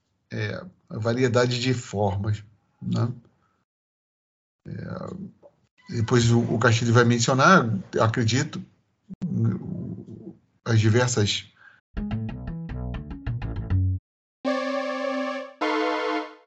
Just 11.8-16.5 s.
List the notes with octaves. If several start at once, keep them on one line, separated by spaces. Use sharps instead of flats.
G#3
A2
B1
E3
B1
D2
C#4
A#2
A1
A1
F#2
C4 C#5 D5
D#4 A4 B4 F5 C6 C#6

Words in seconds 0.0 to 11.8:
é, variedade de formas. Né? É, depois o, o Castilho vai mencionar, acredito, as diversas